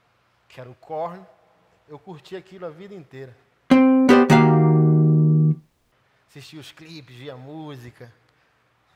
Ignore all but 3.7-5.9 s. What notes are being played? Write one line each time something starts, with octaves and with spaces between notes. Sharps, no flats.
C4
B3 G4 C5 D5
D#3 A#3 F#4 G4 F5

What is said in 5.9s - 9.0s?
Assistia os clipes, via música.